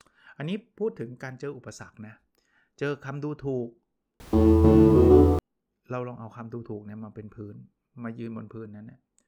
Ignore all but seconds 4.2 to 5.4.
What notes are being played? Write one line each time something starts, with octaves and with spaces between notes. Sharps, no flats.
E2 A2
A2 D3 A3 D4
A2
E2 B2
D3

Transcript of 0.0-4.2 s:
อันนี้พูดถึงการเจออุปสรรคนะเจอคำดูถูก